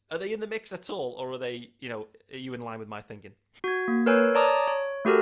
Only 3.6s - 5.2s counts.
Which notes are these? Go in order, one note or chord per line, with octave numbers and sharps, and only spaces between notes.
F#4 G#6
A#3
A#4 B4 C#5 G#5 E6 G6
C#5 D5 A5 A#5 D6 D#6
C#5
A3 F#4 G4 A4 A#4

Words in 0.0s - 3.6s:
Are they in the mix at all, or are they? You know, are you in line with my thinking?